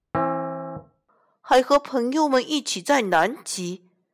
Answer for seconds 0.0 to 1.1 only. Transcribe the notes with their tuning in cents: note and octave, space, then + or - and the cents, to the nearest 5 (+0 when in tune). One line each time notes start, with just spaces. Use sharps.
E3 +0 C4 +35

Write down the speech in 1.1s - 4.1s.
还和朋友们一起在南极，